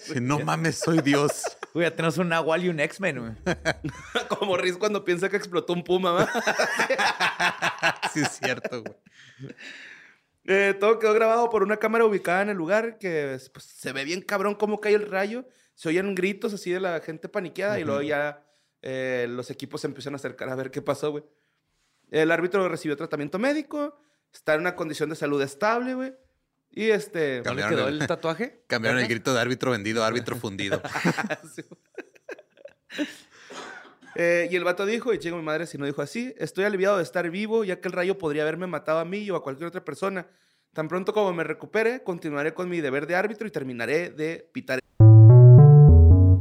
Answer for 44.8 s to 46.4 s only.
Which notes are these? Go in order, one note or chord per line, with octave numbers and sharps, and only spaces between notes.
A2
B2
D3
E2
F#2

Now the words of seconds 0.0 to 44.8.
Si no mames, soy Dios. Uy, ya tenemos un Nahual y un X-Men, güey. Como Riz cuando piensa que explotó un puma, ¿va? Sí, es cierto, güey. Eh, todo quedó grabado por una cámara ubicada en el lugar que pues, se ve bien cabrón cómo cae el rayo. Se oyen gritos así de la gente paniqueada y luego ya eh, los equipos se empiezan a acercar a ver qué pasó, güey. El árbitro recibió tratamiento médico, está en una condición de salud estable, güey. Y este... ¿No le Cambiaron quedó el- el tatuaje? Cambiaron el grito de árbitro vendido árbitro fundido. Sí. Eh, y el vato dijo, y chingo mi madre si no dijo así, estoy aliviado de estar vivo ya que el rayo podría haberme matado a mí o a cualquier otra persona. Tan pronto como me recupere, continuaré con mi deber de árbitro y terminaré de pitar